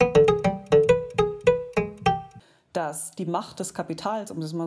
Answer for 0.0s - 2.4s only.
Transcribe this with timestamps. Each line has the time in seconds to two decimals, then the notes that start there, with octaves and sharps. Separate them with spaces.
0.01 B3
0.15 D3
0.28 G#4
0.45 G3
0.72 D3
0.89 B4
1.19 G#4
1.47 B4
1.77 G#3
2.06 G4